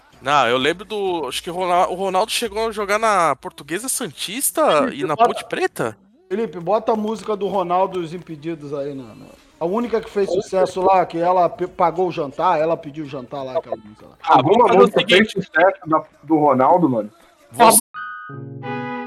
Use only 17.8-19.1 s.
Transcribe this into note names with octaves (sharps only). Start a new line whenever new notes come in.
D#6 F#6 G6
A#2 C#3
B3 G#4 B4